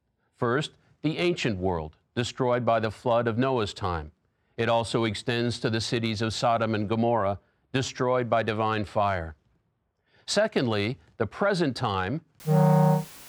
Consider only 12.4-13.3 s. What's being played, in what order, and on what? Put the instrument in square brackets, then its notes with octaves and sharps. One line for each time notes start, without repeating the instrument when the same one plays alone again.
[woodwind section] D#3 F#3